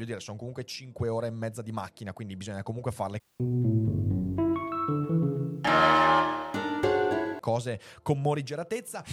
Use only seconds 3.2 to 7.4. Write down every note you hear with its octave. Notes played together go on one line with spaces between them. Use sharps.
B2
A2
G1
F#2
E4
C#6
E6
D3
E3
C#3
D#2 A#2
D4 D#4 A#4
D4 F4 F#4 G#4 C5 C#5
E4 C#5